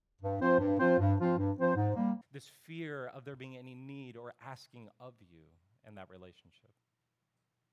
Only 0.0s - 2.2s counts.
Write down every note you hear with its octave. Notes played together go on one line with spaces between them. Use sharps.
G2
F3 C4 F4 C5
G2
F3 C4 F4 C5
G2
F3 C4 F4 C5
G2
F3 C4 F4 C5
G#2
G3 A#3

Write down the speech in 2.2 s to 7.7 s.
this fear of there being any need or asking of you in that relationship?